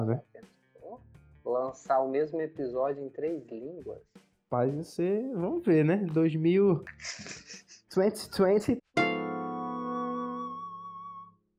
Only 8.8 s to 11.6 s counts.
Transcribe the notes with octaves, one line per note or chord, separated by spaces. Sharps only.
G#2 F3 B3 A4 F5 C#6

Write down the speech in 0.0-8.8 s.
tá, né? lançar o mesmo episódio em três línguas. Rapaz, você. Vamos ver, né? 2020